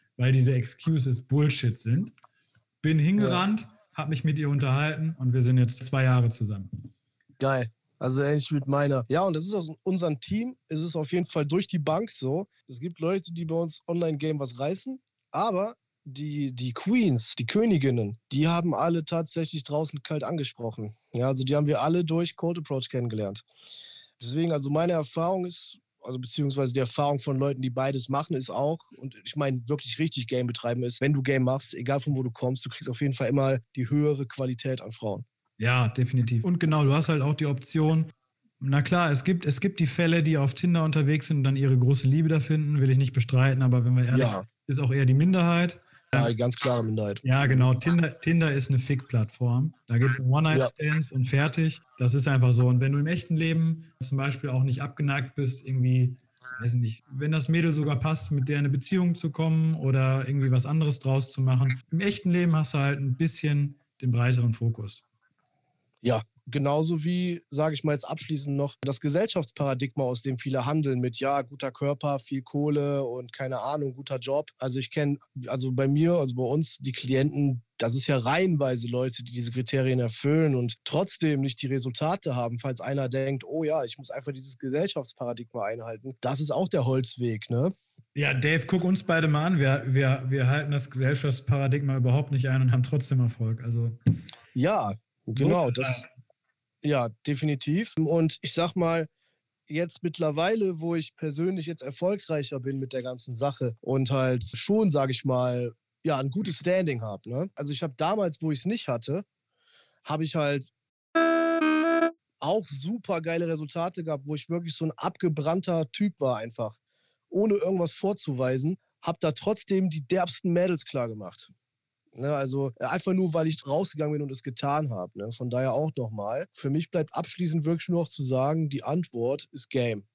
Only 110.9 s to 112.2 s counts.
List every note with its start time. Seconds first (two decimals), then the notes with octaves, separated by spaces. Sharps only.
111.15 E4
111.61 D#4
111.83 E4
112.01 E4